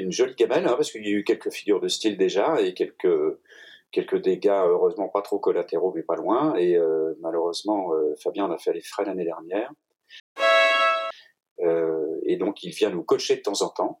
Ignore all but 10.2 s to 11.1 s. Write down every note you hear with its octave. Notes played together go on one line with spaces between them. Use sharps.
C#5 E5